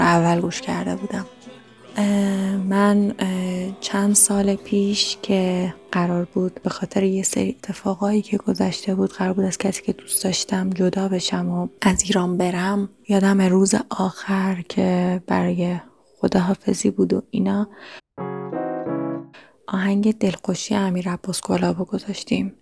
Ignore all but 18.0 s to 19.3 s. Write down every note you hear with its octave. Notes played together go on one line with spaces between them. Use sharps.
C#3 F#3 C#4 G#4
E3 C4 D#4 F#4
C#3 E3 G#3 C#4 E4